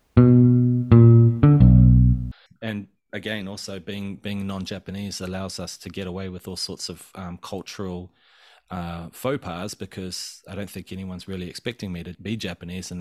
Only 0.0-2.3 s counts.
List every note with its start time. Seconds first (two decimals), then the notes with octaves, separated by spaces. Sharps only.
0.17 B2
0.92 A#2
1.43 D3
1.60 B1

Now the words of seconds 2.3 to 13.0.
And again, also being being non-Japanese allows us to get away with all sorts of um, cultural uh, faux pas because I don't think anyone's really expecting me to be Japanese, and